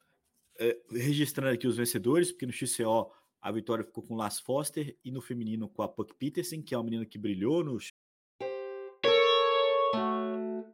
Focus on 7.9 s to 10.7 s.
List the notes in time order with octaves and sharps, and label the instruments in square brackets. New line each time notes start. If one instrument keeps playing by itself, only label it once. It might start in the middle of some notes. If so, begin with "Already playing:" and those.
[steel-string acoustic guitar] G4 C5
[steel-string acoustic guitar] A4 A#4 [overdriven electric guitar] C#5
[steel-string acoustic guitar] A3 F#4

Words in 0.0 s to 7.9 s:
É, registrando aqui os vencedores, porque no XCO a vitória ficou com o Las Foster e no feminino com a Puck Peterson, que é uma menina que brilhou no,